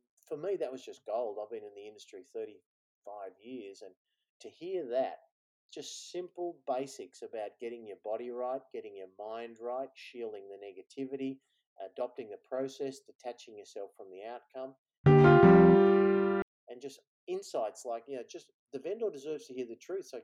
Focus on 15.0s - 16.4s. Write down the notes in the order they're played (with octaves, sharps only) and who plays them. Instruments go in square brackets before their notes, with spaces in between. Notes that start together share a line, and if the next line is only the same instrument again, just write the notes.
[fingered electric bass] D3 A#3 D4 [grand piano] G4
[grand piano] F4
[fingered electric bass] F3 C4 [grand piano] G3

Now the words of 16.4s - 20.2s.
and just insights like, you know, just the vendor deserves to hear the truth, so